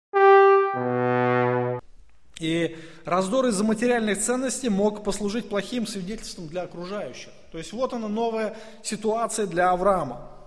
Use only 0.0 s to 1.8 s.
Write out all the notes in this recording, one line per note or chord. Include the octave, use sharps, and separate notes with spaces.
G4
B2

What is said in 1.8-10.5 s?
и раздор из-за материальных ценностей мог послужить плохим свидетельством для окружающих. То есть вот она новая ситуация для Авраама.